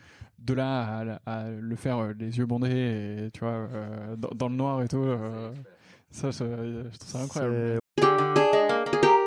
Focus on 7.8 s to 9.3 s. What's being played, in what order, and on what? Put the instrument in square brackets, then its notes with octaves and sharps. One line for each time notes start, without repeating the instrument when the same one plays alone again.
[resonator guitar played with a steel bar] D3 [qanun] G4 G#4
[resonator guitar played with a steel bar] D3
[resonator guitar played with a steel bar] D4 [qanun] G#4
[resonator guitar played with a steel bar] G#3
A#3
A#3
[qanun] G#4
[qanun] G4 [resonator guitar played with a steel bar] A#4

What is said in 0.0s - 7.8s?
de là à, à, le faire les yeux bandés et tu vois dans, dans, le noir et tout. Ça, ça, je trouve ça incroyable.